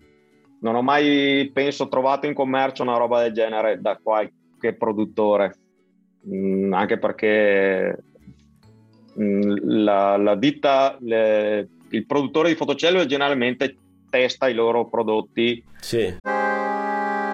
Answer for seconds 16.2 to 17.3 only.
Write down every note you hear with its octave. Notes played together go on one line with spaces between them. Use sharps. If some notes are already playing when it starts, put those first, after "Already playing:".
G#3 C#4 G4 C5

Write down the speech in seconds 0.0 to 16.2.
non ho mai, penso, trovato in commercio una roba del genere da qualche produttore, mm, anche perché Mm, la, la ditta, le, il produttore di fotocellule generalmente testa i loro prodotti sì.